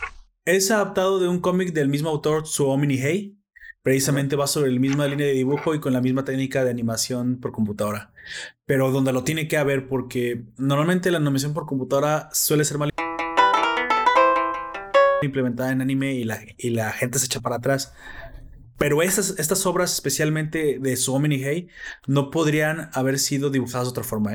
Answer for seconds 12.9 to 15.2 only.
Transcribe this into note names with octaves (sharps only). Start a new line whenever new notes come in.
E3
E3
G3 B4
E3 A4
A#4
B3
A4
G3
B4
E3 C5
E3
E3
G3
G3 C#5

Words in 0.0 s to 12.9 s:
es adaptado de un cómic del mismo autor, Suomini Hei. Precisamente va sobre la misma línea de dibujo y con la misma técnica de animación por computadora. Pero donde lo tiene que haber porque normalmente la animación por computadora suele ser mal